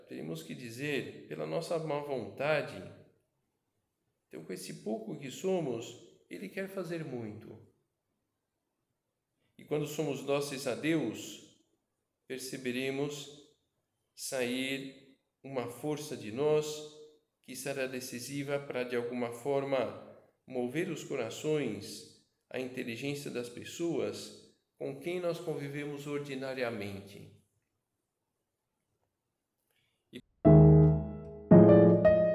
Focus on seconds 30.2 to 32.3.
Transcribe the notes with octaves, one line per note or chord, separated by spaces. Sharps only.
D#2 D#3 G#3 E5
A2 F3 G#3 D#5
D5
D#5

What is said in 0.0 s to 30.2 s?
temos que dizer, pela nossa má vontade, Então, com esse pouco que somos, Ele quer fazer muito. E quando somos dóceis a Deus, perceberemos sair uma força de nós que será decisiva para, de alguma forma, mover os corações, a inteligência das pessoas com quem nós convivemos ordinariamente. E